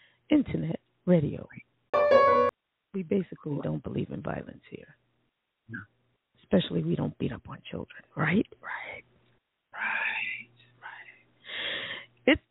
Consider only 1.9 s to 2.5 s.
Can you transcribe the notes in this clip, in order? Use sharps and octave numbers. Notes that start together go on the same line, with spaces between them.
D5
C#5
B4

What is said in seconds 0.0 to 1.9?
Internet Radio.